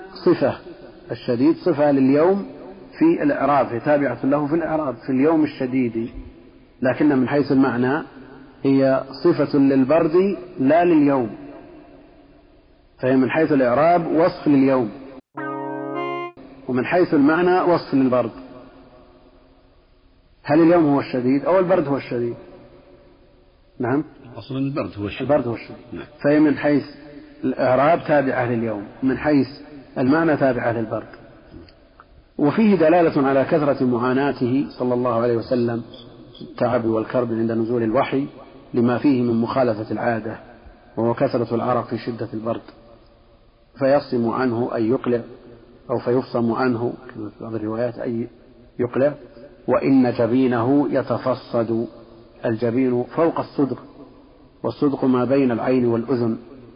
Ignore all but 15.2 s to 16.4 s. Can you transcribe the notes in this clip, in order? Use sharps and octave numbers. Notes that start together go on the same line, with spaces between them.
C#3 D#4
F4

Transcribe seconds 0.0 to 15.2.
صفة الشديد صفة لليوم في الإعراب هي تابعة له في الإعراب في اليوم الشديد. لكن من حيث المعنى هي صفة للبرد لا لليوم. فهي من حيث الإعراب وصف لليوم